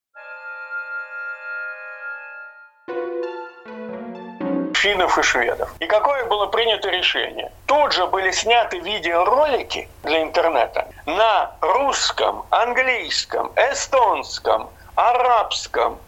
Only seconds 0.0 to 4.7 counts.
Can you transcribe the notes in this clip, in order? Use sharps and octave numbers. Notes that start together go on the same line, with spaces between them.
C5 D5 D#5 G#5 A5 F6
F4 F#4 B4
A5 F6
A3 B4
F#3 A#3
A5
F3 F#3 G#3 B3 C#4 D#4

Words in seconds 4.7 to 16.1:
финнов и шведов. И какое было принято решение? Тут же были сняты видеоролики для интернета на русском, английском, эстонском, арабском